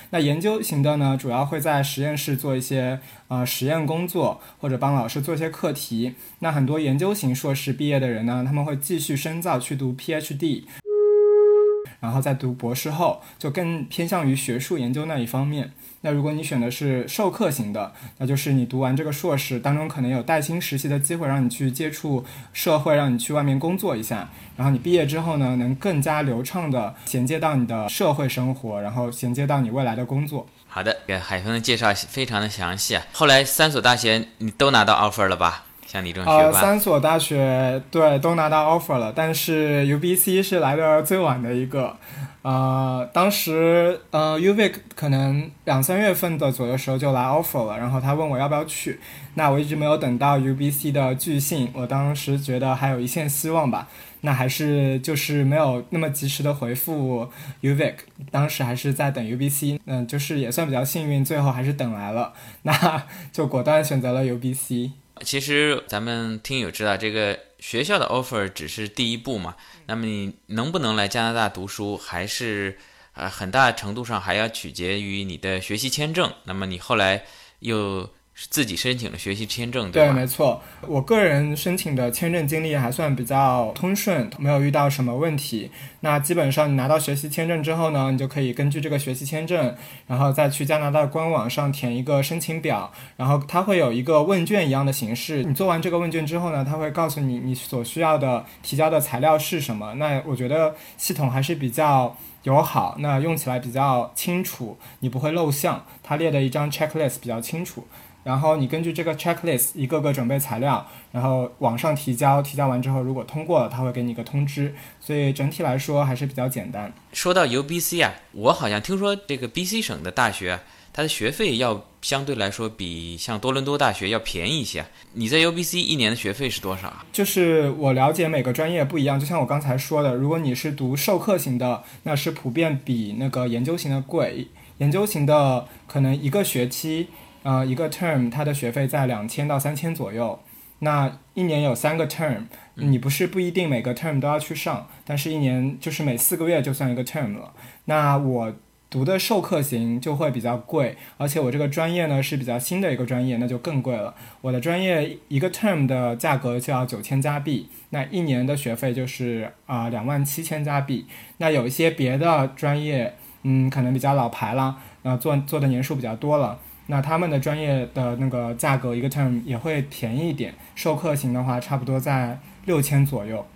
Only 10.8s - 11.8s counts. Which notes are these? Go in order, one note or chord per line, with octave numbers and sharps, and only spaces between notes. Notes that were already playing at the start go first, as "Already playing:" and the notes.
G#4